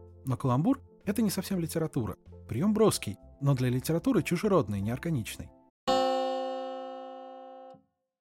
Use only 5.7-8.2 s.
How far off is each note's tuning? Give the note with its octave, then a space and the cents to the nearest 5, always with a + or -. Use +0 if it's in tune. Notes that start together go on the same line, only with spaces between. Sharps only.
C4 +0 F#4 -35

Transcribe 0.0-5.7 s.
Но каламбур— это не совсем литература. Прием броский, но для литературы чужеродный, неорганичный.